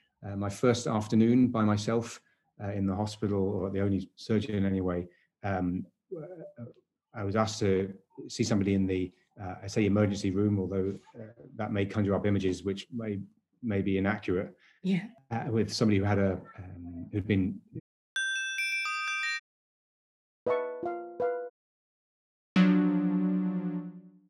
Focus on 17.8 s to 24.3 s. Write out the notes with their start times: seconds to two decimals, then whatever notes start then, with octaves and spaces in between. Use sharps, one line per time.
18.16 G6
18.36 E7
18.58 D7
18.72 D7
18.85 D#6
19.08 G6
19.23 A#6
20.47 B4 D#5 E5 A5 C#6
20.83 F4 F5
21.20 B4 F5
22.56 F3 F#3 D4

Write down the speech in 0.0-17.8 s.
Uh, my first afternoon by myself uh, in the hospital, or the only surgeon anyway, um, uh, I was asked to see somebody in the, uh, I say emergency room, although uh, that may conjure up images which may may be inaccurate. Yeah. with somebody who had a um, who'd been